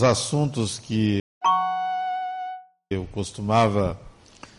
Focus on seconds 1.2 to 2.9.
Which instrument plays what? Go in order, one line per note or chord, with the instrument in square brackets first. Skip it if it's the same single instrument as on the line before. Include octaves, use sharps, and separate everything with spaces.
[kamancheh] F#5 [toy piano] A#5 C#6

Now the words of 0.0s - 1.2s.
assuntos que